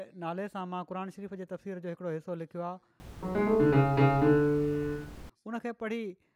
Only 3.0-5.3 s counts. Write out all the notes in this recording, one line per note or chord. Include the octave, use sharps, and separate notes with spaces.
F#3
G#3
A3
D3
C#3
C#3
D3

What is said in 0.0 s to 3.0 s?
नाले सां मां क़ुर शरीफ़ जे तफ़सीर जो हिकिड़ो हिसो लिखियो आहे